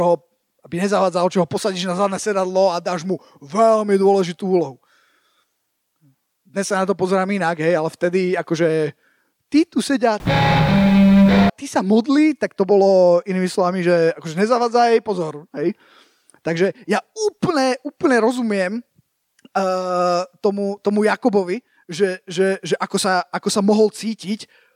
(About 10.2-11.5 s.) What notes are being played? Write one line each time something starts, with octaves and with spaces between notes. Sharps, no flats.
F2 D#3 C#5 G#5
G3
F2 G#4 B4 D5 F5